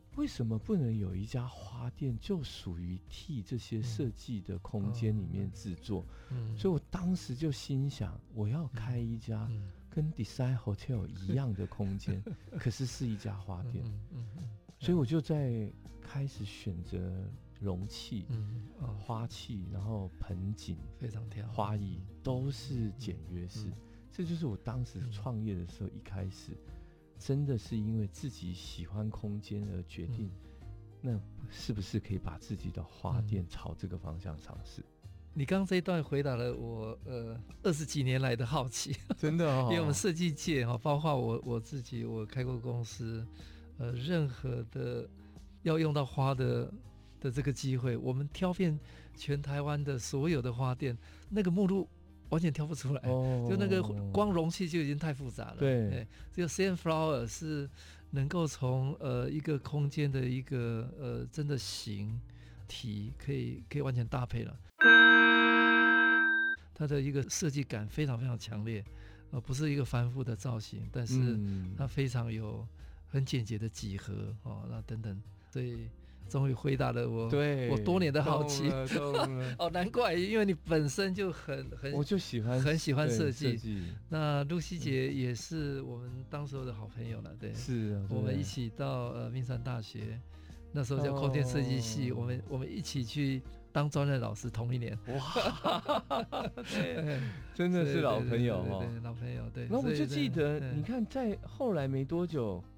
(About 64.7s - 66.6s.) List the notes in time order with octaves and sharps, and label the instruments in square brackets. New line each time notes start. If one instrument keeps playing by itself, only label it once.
[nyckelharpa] A#3 E4 [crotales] G6